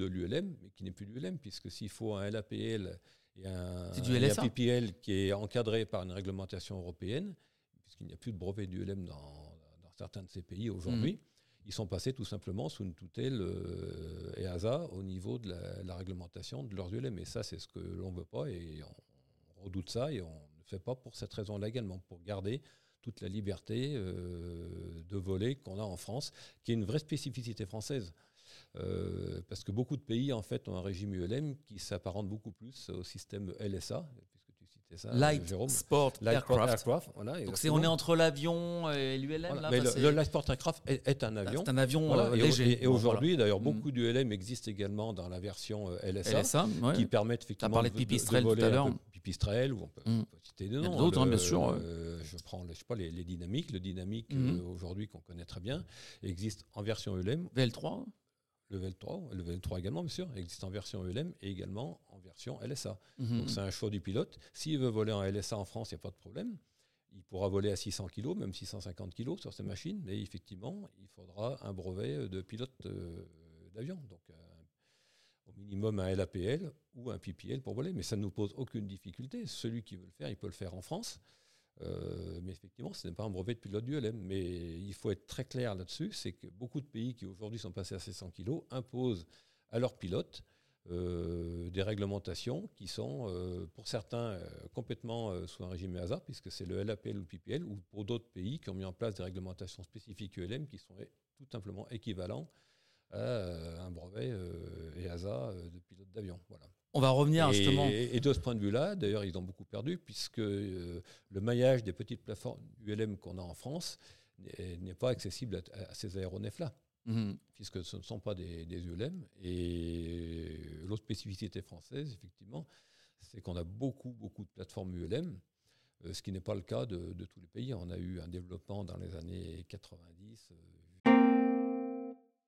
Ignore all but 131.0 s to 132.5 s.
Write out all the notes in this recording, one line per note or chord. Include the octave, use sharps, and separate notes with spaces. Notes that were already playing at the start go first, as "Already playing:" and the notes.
A#3 C4